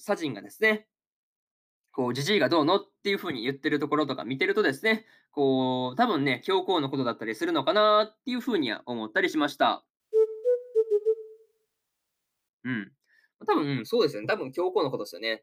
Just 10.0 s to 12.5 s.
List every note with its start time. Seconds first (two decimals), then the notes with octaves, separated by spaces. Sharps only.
10.13 A4
10.45 B4
10.75 A4
10.91 G#4
11.06 A4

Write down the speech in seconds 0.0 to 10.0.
ジンがですね、こう、じじいがどうのっていう風に言ってるところとか見てるとですね、こう、多分ね、教皇のことだったりするのかなっていう風には思ったりしました。